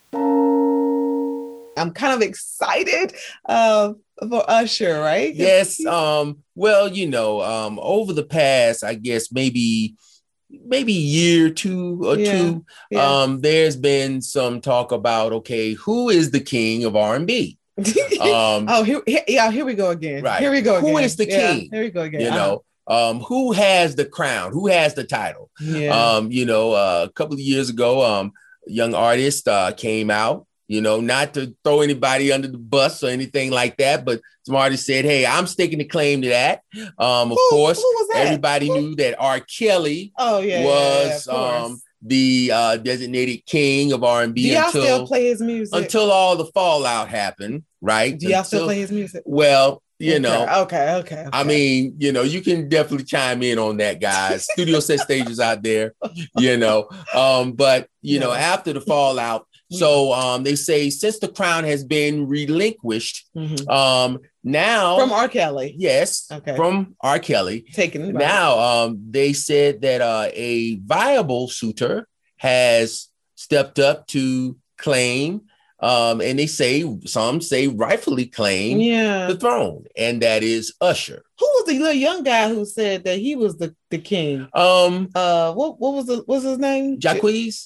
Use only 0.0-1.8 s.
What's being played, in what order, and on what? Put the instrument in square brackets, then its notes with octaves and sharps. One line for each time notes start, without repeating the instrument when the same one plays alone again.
[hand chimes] C#4 A#4 F5 A5 A#5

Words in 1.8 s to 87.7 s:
I'm kind of excited uh, for Usher, right? yes um well you know um over the past i guess maybe maybe year two or Yeah, two Yeah. um there's been some talk about okay who is the king of r&b um oh, here, here, yeah, here we go again. Right. Here we go Who again. is the Yeah, king? here we go again. you Uh-huh. know um who has the crown who has the title Yeah. um you know uh, a couple of years ago um young artist uh came out You know, not to throw anybody under the bus or anything like that, but artists said, "Hey, I'm sticking the claim to that." Um, of Who- course, who everybody Who- knew that R. Kelly Oh yeah, was yeah, yeah, um the uh, designated king of R and Do B y'all still until play his music? until all the fallout happened, right? Do y'all still Until- play his music? Well, you Okay, know, Okay, okay. I mean, you know, you can definitely chime in on that, guys. Studio set stages out there, you know. Um, but you know, after the fallout, so um, they say since the crown has been relinquished, Mhm. um, now from R. Kelly, yes, Okay. from R. Kelly. taking it Now, um, they said that uh, a viable suitor has stepped up to claim, um, and they say some say rightfully claim Yeah. the throne, and that is Usher. Who was the little young guy who said that he was the, the king? Um, Uh, what what was the what's his name? Jacquees.